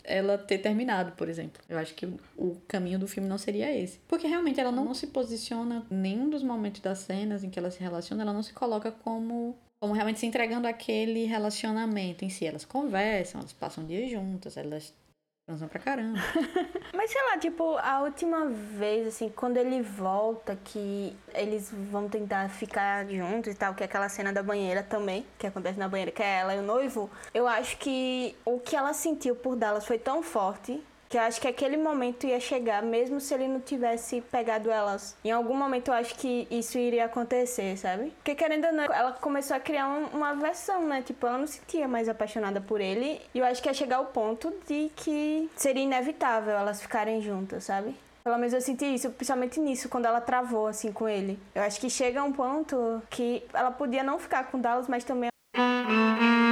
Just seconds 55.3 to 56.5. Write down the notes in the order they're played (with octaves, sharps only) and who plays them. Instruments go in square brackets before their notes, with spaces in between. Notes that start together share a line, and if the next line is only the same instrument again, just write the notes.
[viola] B3
A3
A#3